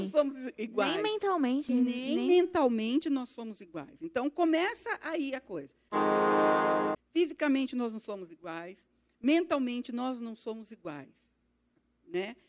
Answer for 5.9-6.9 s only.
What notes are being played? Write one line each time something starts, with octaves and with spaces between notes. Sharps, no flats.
F2 G#2 D#3 G#3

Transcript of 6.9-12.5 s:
Fisicamente, nós não somos iguais. Mentalmente, nós não somos iguais. Né?